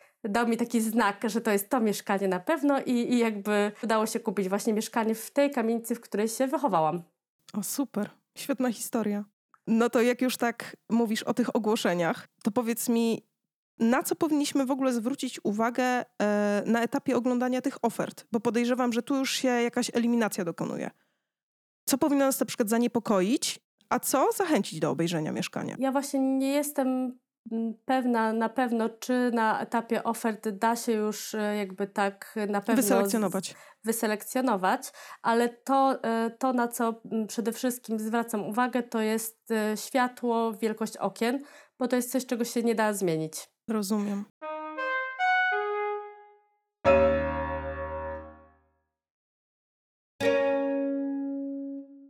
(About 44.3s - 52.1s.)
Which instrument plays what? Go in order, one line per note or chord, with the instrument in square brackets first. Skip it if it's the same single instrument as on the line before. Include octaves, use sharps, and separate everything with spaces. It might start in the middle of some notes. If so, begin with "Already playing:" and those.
[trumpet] D#4
C5
F#5
G#4
[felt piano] D#2 C#4 C#5 F5 E6 D#7
[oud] C#4 A#4 C#5